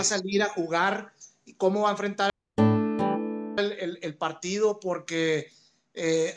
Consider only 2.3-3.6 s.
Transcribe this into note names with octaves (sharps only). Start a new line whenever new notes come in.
A2 A3 D4
E3 G3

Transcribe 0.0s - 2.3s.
a salir a jugar y cómo va a enfrentar